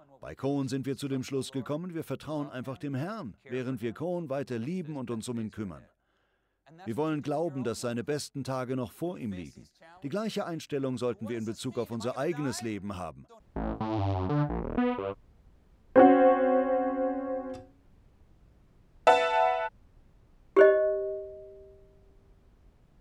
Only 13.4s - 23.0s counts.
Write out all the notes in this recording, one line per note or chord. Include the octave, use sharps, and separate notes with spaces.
A1
A2
G2
F#2
D3
A#1
D#1
B3
G2
C4 C#4 F#4
B4 E5 F#5 A5
G4 C5 D#5